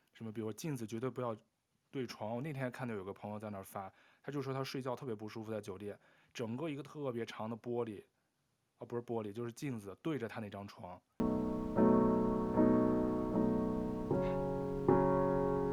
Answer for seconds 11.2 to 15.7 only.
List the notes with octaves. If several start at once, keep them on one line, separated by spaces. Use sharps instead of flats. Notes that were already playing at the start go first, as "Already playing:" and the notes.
Already playing: B2 F#3 A3 D#4
B2 F#3 A3 D#4
B2 F#3 A3 D#4
B2 F#3 A3 D#4
C#3 F#3 C#4
C#3 F#3 C#4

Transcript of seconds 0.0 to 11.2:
什么，比如镜子绝对不要对床。我那天看到有个朋友在那儿发，他就说他睡觉特别不舒服，在酒店，整个一个特别长的玻璃，啊不是玻璃，就是镜子对着他那张床。